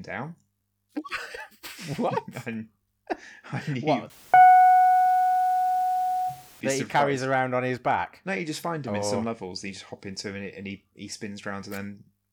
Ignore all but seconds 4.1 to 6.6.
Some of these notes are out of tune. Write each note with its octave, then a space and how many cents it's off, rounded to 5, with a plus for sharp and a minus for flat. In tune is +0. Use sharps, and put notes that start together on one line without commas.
F#5 -5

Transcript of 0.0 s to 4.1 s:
down. What? And what?